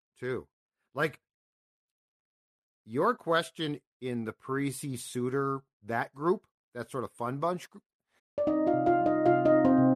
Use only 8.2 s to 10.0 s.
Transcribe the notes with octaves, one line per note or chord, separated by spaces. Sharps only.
D5
C4 D#4 D#5
F4 F5
C3
F4 F5
G3
D#4 D#5
C3 F4 F5
D#4 D#5
C4
C4 C5
C3